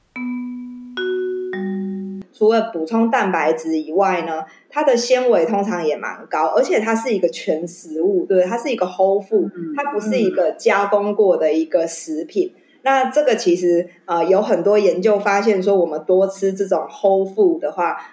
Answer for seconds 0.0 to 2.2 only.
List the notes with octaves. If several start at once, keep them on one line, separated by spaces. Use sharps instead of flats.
B3
F#4
G3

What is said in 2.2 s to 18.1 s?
除了补充蛋白质以外呢，它的纤维通常也蛮高，而且它是一个全食物，对，它是一个 whole food，它不是一个加工过的一个食品。嗯、那这个其实呃有很多研究发现说，我们多吃这种 whole food 的话，